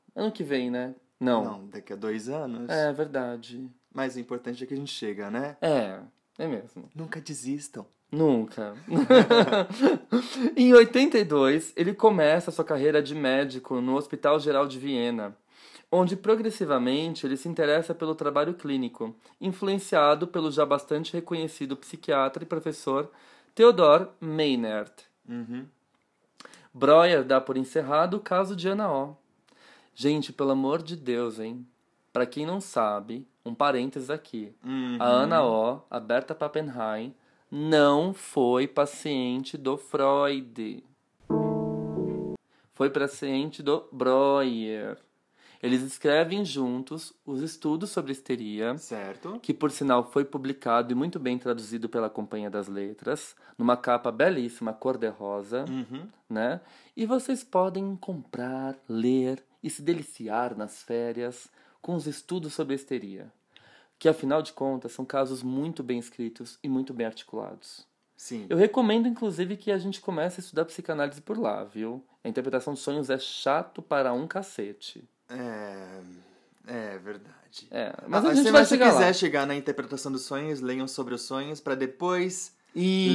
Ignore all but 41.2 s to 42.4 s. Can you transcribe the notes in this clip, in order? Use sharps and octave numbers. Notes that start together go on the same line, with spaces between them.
D#3 A3 E4
D#3 F#3 A3